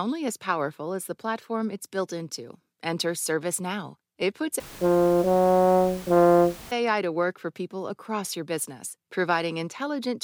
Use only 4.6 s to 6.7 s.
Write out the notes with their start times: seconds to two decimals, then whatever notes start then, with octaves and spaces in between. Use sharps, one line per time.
4.82 F3
5.24 F#3
6.08 F3